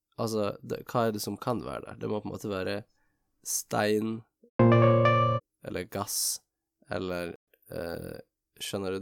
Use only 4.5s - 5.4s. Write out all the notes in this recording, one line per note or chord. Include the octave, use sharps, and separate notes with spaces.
A#2 C5
D5
C#5
D5